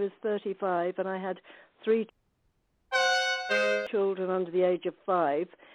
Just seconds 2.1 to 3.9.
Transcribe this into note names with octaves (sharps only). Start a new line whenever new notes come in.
C5 F#5
G#3 C5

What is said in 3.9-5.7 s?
children under the age of five.